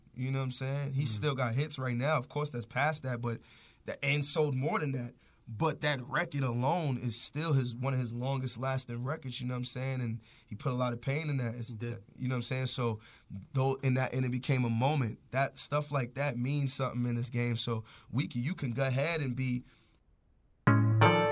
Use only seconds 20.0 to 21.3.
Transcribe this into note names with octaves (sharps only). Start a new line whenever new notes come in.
A2 G#3 C#4
D#3 F3 A4 D5